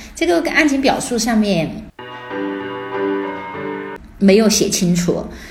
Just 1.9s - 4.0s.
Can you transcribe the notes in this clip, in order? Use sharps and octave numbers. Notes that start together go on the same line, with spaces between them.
B2
G3 D4 G4 B4
B2
G3 D4 G4 B4
F#2
D3 G3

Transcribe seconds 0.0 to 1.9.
这个案情表述上面